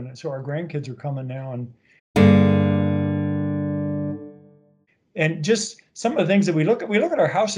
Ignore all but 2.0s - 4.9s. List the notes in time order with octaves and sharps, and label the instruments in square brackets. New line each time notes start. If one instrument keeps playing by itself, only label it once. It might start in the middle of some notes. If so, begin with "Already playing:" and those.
[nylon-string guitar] G2 D3 A#3 G#4